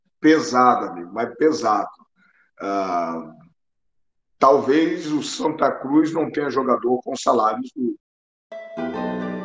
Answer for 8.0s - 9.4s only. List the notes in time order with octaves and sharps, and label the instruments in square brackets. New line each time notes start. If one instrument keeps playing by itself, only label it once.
[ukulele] E5
[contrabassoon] E2 [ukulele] F4 G4 B4
[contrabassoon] B1 [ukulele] A4 C5 D#5
[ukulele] D4 G4 D5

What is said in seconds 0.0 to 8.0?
pesado, amigo, mas pesado. Ah, talvez o Santa Cruz não tenha jogador com salários,